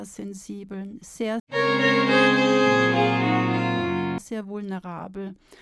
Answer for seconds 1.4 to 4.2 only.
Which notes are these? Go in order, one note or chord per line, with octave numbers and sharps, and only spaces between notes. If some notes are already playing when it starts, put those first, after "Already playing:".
C#3 G#3 C4 A#4 C#5
A#4 C#5
G#4 C5
G#4 C5
A#2 F#3 C4
F4 G#4
D#4 F#4
F4
F#2 C#3 F#3 A#3